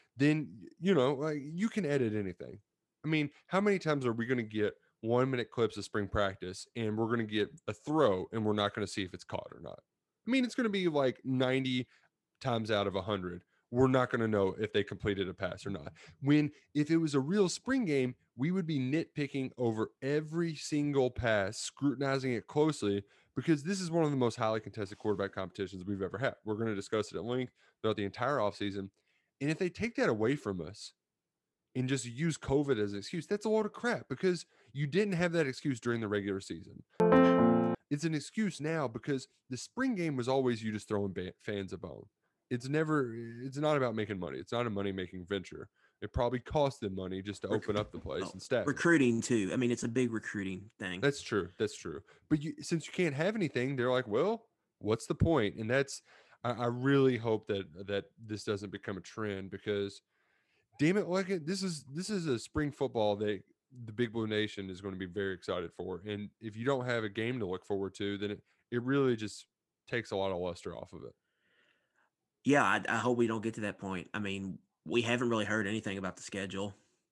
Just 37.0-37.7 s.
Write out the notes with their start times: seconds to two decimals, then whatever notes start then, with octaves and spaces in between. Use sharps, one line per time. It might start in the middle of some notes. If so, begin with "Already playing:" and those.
Already playing: F3 A3
37.12 C4
37.38 A#2